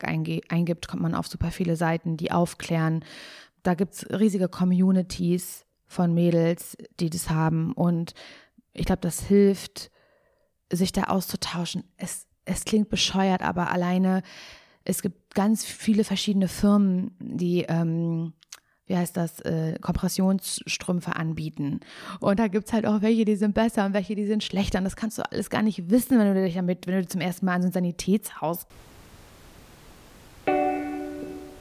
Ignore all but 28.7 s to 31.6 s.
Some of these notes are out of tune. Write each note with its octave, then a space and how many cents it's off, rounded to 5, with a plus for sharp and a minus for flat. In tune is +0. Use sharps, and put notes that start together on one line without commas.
D4 +5 F#4 +10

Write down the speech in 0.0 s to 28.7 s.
eingibt, kommt man auf super viele Seiten, die aufklären. Da gibt's riesige Communities von Mädels, die das haben. Und ich glaube, das hilft, sich da auszutauschen. Es, es klingt bescheuert, aber alleine, es gibt ganz viele verschiedene Firmen, die ähm, wie heißt das, äh, Kompressionsstrümpfe anbieten. Und da gibt's halt auch welche, die sind besser und welche, die sind schlechter. Und das kannst du alles gar nicht wissen, wenn du dich damit, wenn du zum ersten Mal in so ein Sanitätshaus